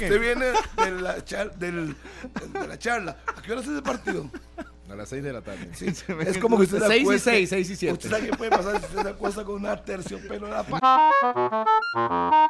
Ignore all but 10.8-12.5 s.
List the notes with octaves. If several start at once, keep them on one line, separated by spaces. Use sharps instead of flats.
C4
D#4
C#5
B3
B2
A3
A4
F6
A#2
F2
D#4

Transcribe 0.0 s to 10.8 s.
Usted viene de la, char, del, de la charla. ¿A qué hora es ese partido? A las 6 de la tarde. Sí, es como que usted se 6 y 6, 6 y 7. ¿Usted sabe qué puede pasar si usted se acuesta con una terciopelo en la pata?